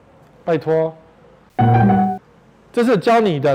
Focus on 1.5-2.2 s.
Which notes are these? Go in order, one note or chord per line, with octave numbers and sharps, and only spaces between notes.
A#2 F#5
G5
G3
F#5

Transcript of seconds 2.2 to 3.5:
这是教你的。